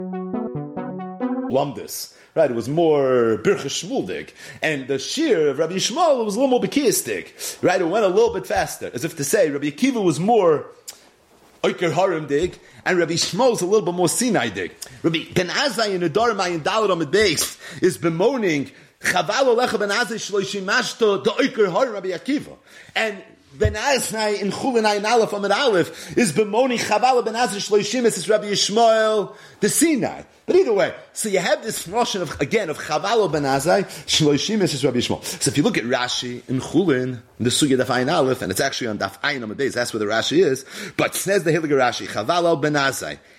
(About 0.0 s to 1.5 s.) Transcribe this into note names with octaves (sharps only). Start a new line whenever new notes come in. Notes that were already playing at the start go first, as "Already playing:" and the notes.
Already playing: F#3
F#4
A3 B3
D3
F#3 B3
F#4
B3 C4